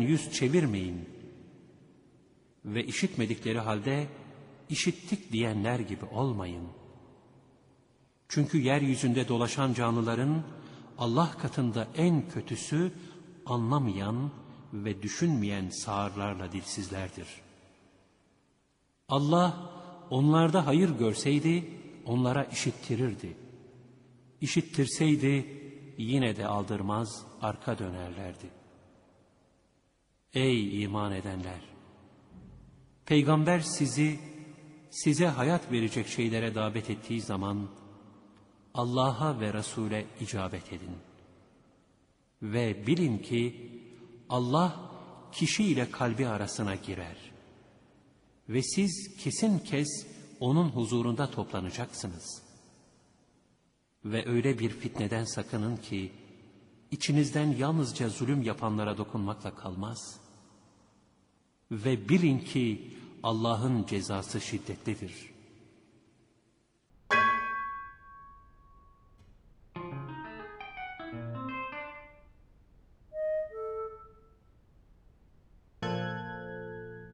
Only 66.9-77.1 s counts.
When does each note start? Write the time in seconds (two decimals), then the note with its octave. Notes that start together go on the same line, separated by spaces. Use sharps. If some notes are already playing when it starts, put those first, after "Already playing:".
67.11 C#6 G6 G#6 B6 D#7
69.76 F3
69.91 C#3
70.09 D#4
70.24 A3
70.39 G#4
70.61 G5
70.77 F#5
71.00 E4
71.12 A#2
71.35 C4
71.49 C5
71.72 D4
73.13 D#5
73.51 A4
75.82 A#2 F3 A4 F#6 G#6